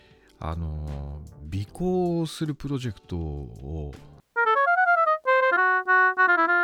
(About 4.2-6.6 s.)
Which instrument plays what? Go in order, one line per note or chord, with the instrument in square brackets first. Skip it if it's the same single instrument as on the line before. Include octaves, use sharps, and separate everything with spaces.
[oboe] A#4
A4
C#5
F5
F#5
F5
E5
D#5
C5
C5
F4
F#4
F#4
F#4
F4
E4
F4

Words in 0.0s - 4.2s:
あの尾行するプロジェクトを